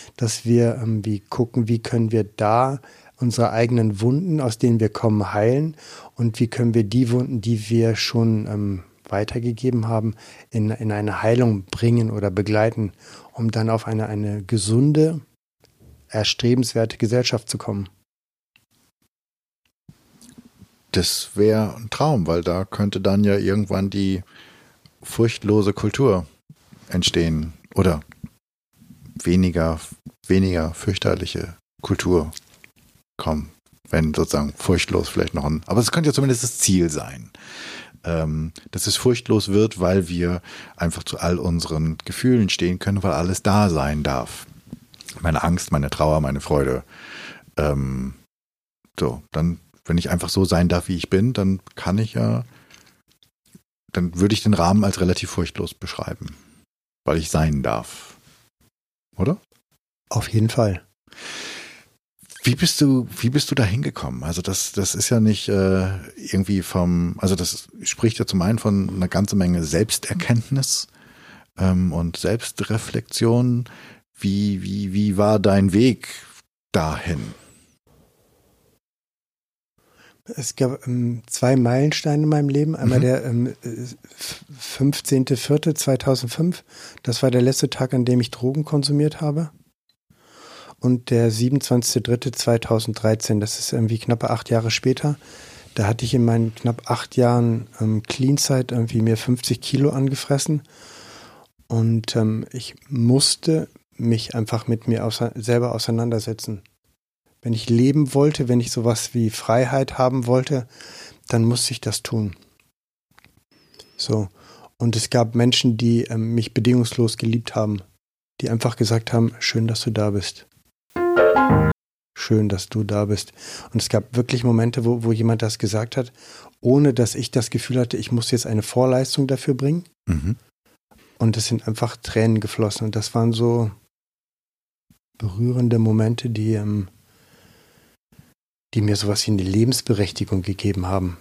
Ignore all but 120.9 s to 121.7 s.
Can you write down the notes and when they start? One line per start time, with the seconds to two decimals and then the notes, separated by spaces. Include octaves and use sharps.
120.96 F4
121.16 A4 C5 C#5 D#5 F6
121.35 C4 G#5 C6
121.50 D#2 G#2